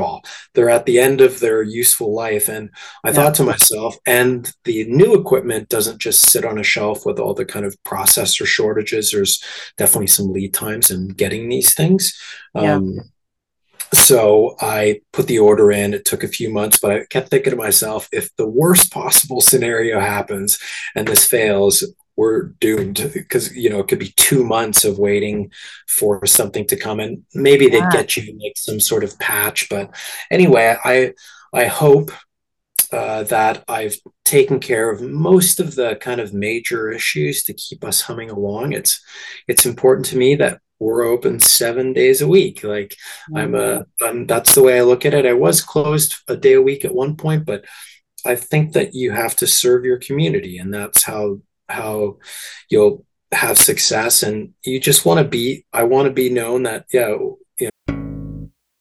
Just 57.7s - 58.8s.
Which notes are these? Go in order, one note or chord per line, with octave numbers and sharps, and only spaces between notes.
G#1 B2 C#4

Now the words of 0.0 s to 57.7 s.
all. They're at the end of their useful life. And I yeah. thought to myself, and the new equipment doesn't just sit on a shelf with all the kind of processor shortages. There's definitely some lead times in getting these things. Yeah. Um, so I put the order in. It took a few months, but I kept thinking to myself, if the worst possible scenario happens and this fails, we're doomed because you know it could be two months of waiting for something to come and maybe they get you like some sort of patch but anyway i i hope uh, that I've taken care of most of the kind of major issues to keep us humming along. It's it's important to me that we're open seven days a week. Like. I'm a, I'm, that's the way I look at it. I was closed a day a week at one point, but I think that you have to serve your community, and that's how how you'll have success. And you just want to be. I want to be known that yeah, you